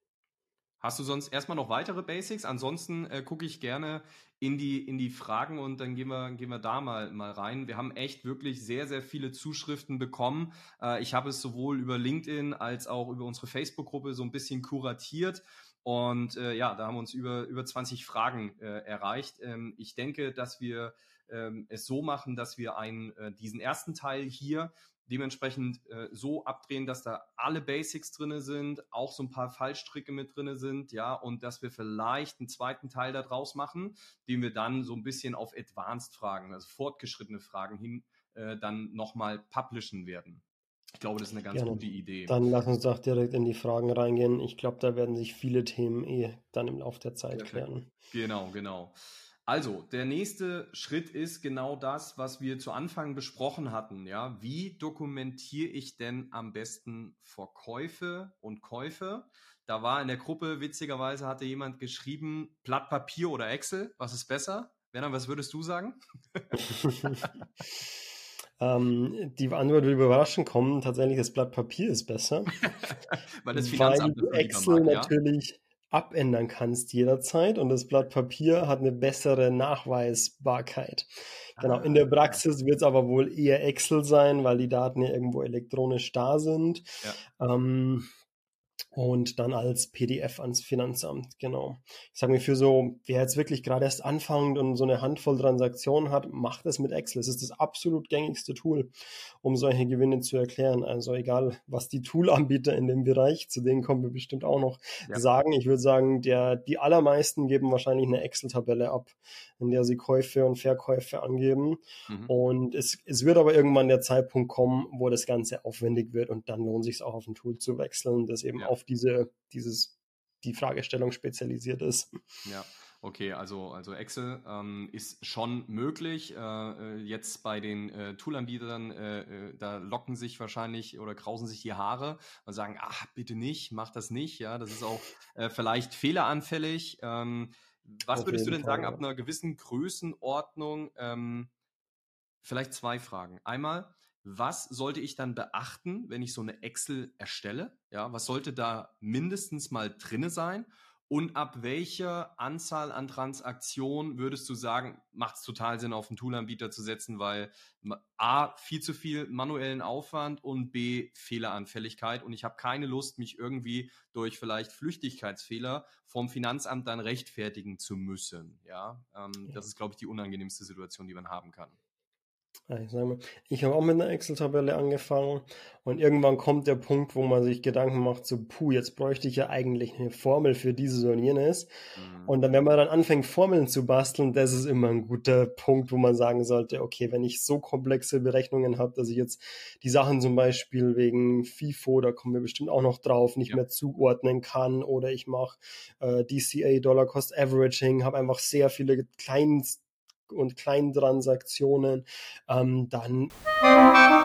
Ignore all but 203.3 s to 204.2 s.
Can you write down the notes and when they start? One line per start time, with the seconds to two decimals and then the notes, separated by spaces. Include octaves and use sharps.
203.46 D#5
203.63 C4 D5 C6 D#6
203.76 C4 E4
203.94 G5 C#6 D6 E6
204.09 D#4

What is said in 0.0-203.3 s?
Hast du sonst erstmal noch weitere Basics? Ansonsten äh, gucke ich gerne in die, in die Fragen und dann gehen wir, gehen wir da mal, mal rein. Wir haben echt wirklich sehr, sehr viele Zuschriften bekommen. Äh, ich habe es sowohl über LinkedIn als auch über unsere Facebook-Gruppe so ein bisschen kuratiert. Und äh, ja, da haben uns über, über 20 Fragen äh, erreicht. Ähm, ich denke, dass wir ähm, es so machen, dass wir einen, äh, diesen ersten Teil hier dementsprechend äh, so abdrehen, dass da alle Basics drinne sind, auch so ein paar Fallstricke mit drinne sind, ja, und dass wir vielleicht einen zweiten Teil daraus machen, den wir dann so ein bisschen auf Advanced Fragen, also fortgeschrittene Fragen hin, äh, dann nochmal publishen werden. Ich glaube, das ist eine ganz Gerne. gute Idee. Dann lass uns doch direkt in die Fragen reingehen. Ich glaube, da werden sich viele Themen eh dann im Laufe der Zeit Perfekt. klären. Genau, genau. Also, der nächste Schritt ist genau das, was wir zu Anfang besprochen hatten. Ja, wie dokumentiere ich denn am besten Verkäufe und Käufe? Da war in der Gruppe, witzigerweise hatte jemand geschrieben, Blatt Papier oder Excel, was ist besser? Werner, was würdest du sagen? ähm, die Antwort wird überraschend kommen. Tatsächlich, das Blatt Papier ist besser. weil das Finanzamt weil Excel mag, natürlich ja? abändern kannst jederzeit und das Blatt Papier hat eine bessere Nachweisbarkeit. Genau, in der ah. Praxis wird es aber wohl eher Excel sein, weil die Daten ja irgendwo elektronisch da sind. Ja. Ähm, und dann als PDF ans Finanzamt, genau. Ich sage mir für so, wer jetzt wirklich gerade erst anfängt und so eine Handvoll Transaktionen hat, macht es mit Excel. Es ist das absolut gängigste Tool, um solche Gewinne zu erklären. Also egal, was die Toolanbieter in dem Bereich, zu denen kommen wir bestimmt auch noch, ja. sagen. Ich würde sagen, der, die allermeisten geben wahrscheinlich eine Excel-Tabelle ab, in der sie Käufe und Verkäufe angeben. Mhm. Und es, es wird aber irgendwann der Zeitpunkt kommen, wo das Ganze aufwendig wird und dann lohnt sich auch auf ein Tool zu wechseln, das eben ja. Auf diese, dieses, die Fragestellung spezialisiert ist. Ja. Okay, also, also Excel ähm, ist schon möglich. Äh, äh, jetzt bei den äh, Toolanbietern, äh, äh, da locken sich wahrscheinlich oder krausen sich die Haare und sagen, ach, bitte nicht, mach das nicht. Ja, das ist auch äh, vielleicht fehleranfällig. Ähm, was Auf würdest du denn Fall, sagen, ab einer gewissen Größenordnung? Ähm, vielleicht zwei Fragen. Einmal, was sollte ich dann beachten, wenn ich so eine Excel erstelle? Ja, was sollte da mindestens mal drinne sein? Und ab welcher Anzahl an Transaktionen würdest du sagen, macht es total Sinn, auf einen Toolanbieter zu setzen, weil A, viel zu viel manuellen Aufwand und B, Fehleranfälligkeit. Und ich habe keine Lust, mich irgendwie durch vielleicht Flüchtigkeitsfehler vom Finanzamt dann rechtfertigen zu müssen. Ja, ähm, ja. das ist, glaube ich, die unangenehmste Situation, die man haben kann. Ich, sag mal, ich habe auch mit einer Excel-Tabelle angefangen und irgendwann kommt der Punkt, wo man sich Gedanken macht, so, puh, jetzt bräuchte ich ja eigentlich eine Formel für dieses und jenes. Mhm. Und dann, wenn man dann anfängt, Formeln zu basteln, das ist immer ein guter Punkt, wo man sagen sollte, okay, wenn ich so komplexe Berechnungen habe, dass ich jetzt die Sachen zum Beispiel wegen FIFO, da kommen wir bestimmt auch noch drauf, nicht ja. mehr zuordnen kann oder ich mache äh, DCA, Dollar Cost Averaging, habe einfach sehr viele Kleinst und kleinen Transaktionen, ähm, dann